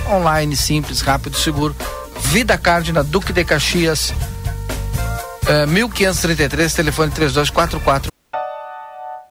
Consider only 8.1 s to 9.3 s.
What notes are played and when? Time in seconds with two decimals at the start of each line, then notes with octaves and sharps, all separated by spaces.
8.33 D5 D#5 F#5 A5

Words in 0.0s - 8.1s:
Online, simples, rápido, seguro. Vida Card na Duque de Caxias, uh, 1533, telefone 3244